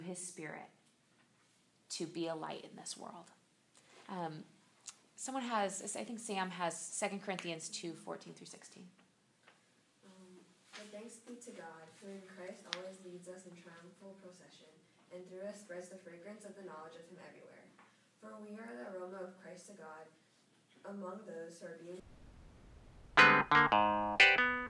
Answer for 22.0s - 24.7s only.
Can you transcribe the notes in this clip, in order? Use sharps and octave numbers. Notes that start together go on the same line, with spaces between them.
D3 G3 G#3 B3 C4 B4
D3 A#3
G#2
G4 B4 C5 D5 F#5
B3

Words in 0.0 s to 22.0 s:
His Spirit to be a light in this world. Um, someone has, I think Sam has 2 Corinthians 2 14 through 16. Um, but thanks be to God, who in Christ always leads us in triumphal procession, and through us spreads the fragrance of the knowledge of Him everywhere. For we are the aroma of Christ to God among those who are being